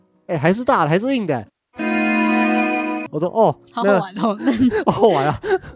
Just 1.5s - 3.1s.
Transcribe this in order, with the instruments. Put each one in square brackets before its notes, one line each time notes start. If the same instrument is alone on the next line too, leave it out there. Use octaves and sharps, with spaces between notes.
[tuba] A3 [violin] B3 D#7 [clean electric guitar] D#4 [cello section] F4